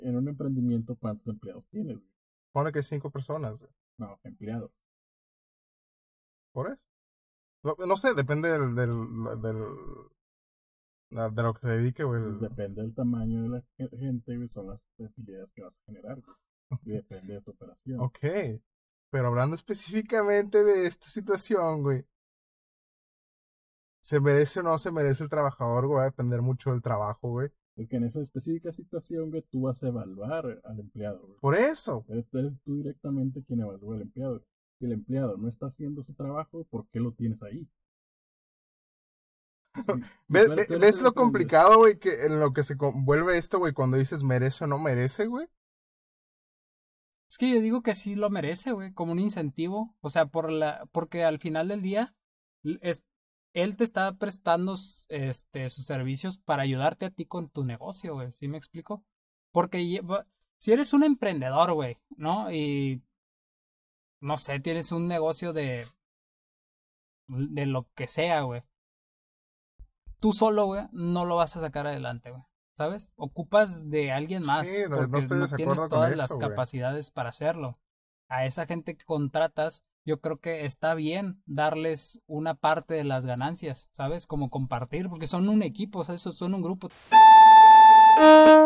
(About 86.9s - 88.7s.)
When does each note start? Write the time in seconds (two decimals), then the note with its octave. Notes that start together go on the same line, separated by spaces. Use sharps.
87.12 A5
88.19 D#4